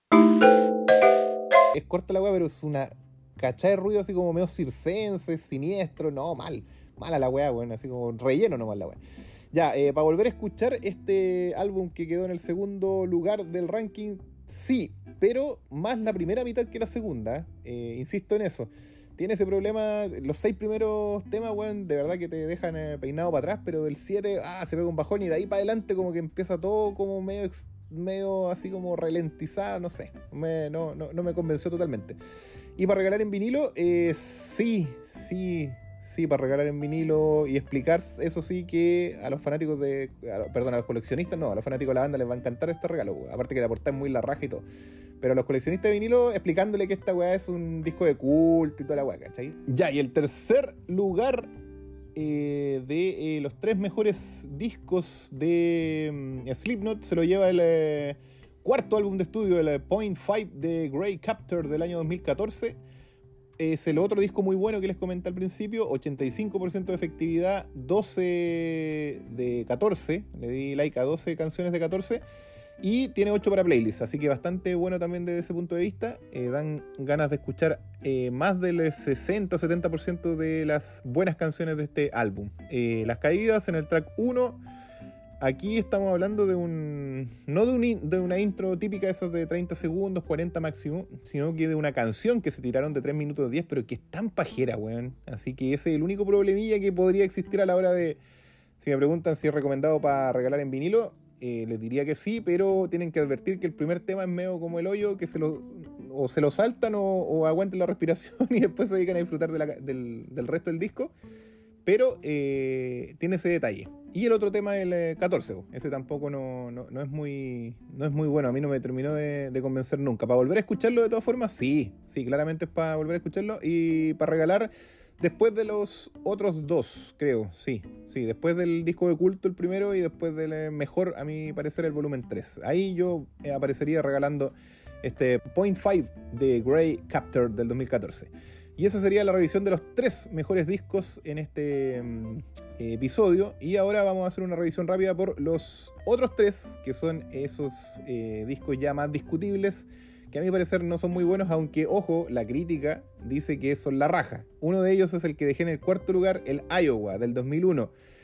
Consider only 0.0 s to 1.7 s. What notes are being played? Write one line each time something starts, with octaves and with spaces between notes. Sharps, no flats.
A3 D#4 E4 G4
A4 B4 C5 G5
C5 D#5 F#5
G4 B4 E5 F#5
C5 C#5 E5 F5 C6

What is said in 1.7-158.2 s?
Es corta la weá, pero es una cachada de ruido así como medio circense, siniestro, no, mal. Mala la weá, weón, así como relleno nomás la weá. Ya, eh, para volver a escuchar este álbum que quedó en el segundo lugar del ranking, sí, pero más la primera mitad que la segunda, eh, insisto en eso. Tiene ese problema, los seis primeros temas, weón, de verdad que te dejan eh, peinado para atrás, pero del 7, ah, se pega un bajón y de ahí para adelante como que empieza todo como medio, medio así como ralentizado, no sé, no, no, me convenció totalmente. Y para regalar en vinilo, sí, sí, Para regalar en vinilo y explicar, eso sí, que a los fanáticos de. perdón, a los coleccionistas, no, a los fanáticos de la banda les va a encantar este regalo, Aparte que la portada es muy la raja y todo. Pero a los coleccionistas de vinilo, explicándole que esta weá es un disco de culto y toda la weá, ¿cachai? Ya, y el tercer lugar eh, de eh, los tres mejores discos de mm, Slipknot se lo lleva el eh, cuarto álbum de estudio, el Point 5 de Grey Captor del año 2014 es el otro disco muy bueno que les comenté al principio, 85% de efectividad, 12 de 14, le di like a 12 canciones de 14 y tiene 8 para playlist, así que bastante bueno también desde ese punto de vista. Eh, dan ganas de escuchar eh, más del 60 o 70% de las buenas canciones de este álbum. Eh, las caídas en el track 1 Aquí estamos hablando de un. No de, un, de una intro típica esas de 30 segundos, 40 máximo, sino que de una canción que se tiraron de 3 minutos 10, pero que es tan pajera, weón. Así que ese es el único problemilla que podría existir a la hora de. Si me preguntan si es recomendado para regalar en vinilo, eh, les diría que sí, pero tienen que advertir que el primer tema es medio como el hoyo, que se lo. O se lo saltan o, aguanten la respiración y después se dedican a disfrutar del resto del disco. Pero eh, tiene ese detalle. Y el otro tema, el 14, eh, ese tampoco no, es muy, no es muy bueno. A mí no me terminó de, convencer nunca. ¿Para volver a escucharlo de todas formas? Sí, sí, claramente es para volver a escucharlo. Y para regalar después de los otros dos, creo. Sí, sí, después del disco de culto el primero y después del eh, mejor, a mi parecer, el volumen 3. Ahí yo aparecería regalando este Point 5 de Grey Captor del 2014. Y esa sería la revisión de los tres mejores discos en este mm, episodio. Y ahora vamos a hacer una revisión rápida por los otros tres, que son esos eh, discos ya más discutibles, que a mi parecer no son muy buenos, aunque, ojo, la crítica dice que son la raja. Uno de ellos es el que dejé en el cuarto lugar, el Iowa, del 2001